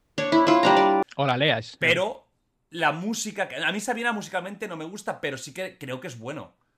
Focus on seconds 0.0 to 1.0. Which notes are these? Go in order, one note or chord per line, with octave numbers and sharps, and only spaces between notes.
D4 C#5
E4
E4 F4
G3 D4 A#5
D5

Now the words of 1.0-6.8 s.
O la leas. Pero la música, a mí Sabina musicalmente no me gusta, pero sí que creo que es bueno.